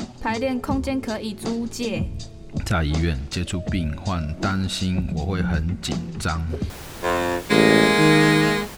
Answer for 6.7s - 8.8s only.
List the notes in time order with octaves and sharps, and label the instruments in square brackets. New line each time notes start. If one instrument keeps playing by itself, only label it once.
[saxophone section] F2
[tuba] A1 [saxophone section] G#3 A#3
[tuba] D#3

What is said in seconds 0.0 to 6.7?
排练空间可以租借。在医院接触病患，担心我会很紧张。